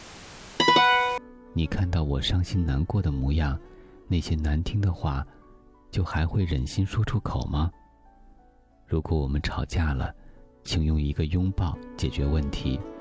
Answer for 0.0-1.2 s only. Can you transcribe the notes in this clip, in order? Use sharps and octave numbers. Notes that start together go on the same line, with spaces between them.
B5
B4
F#5